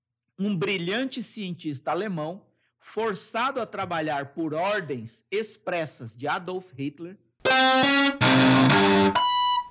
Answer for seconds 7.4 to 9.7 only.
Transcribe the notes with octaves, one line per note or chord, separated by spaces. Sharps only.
C5 G5
C#4
B1 C3
C2 G2
B5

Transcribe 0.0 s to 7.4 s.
um brilhante cientista alemão forçado a trabalhar por ordens expressas de Adolf Hitler,